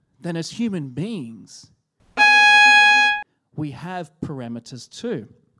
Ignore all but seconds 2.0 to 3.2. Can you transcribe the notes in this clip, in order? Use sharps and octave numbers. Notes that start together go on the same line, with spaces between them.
G#5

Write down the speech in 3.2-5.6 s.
we have parameters too.